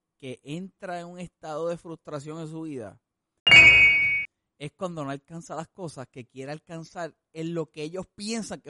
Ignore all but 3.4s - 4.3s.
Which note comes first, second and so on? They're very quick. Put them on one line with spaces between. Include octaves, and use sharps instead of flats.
F7 C#7 D#7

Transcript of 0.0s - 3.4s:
que entra en un estado de frustración en su vida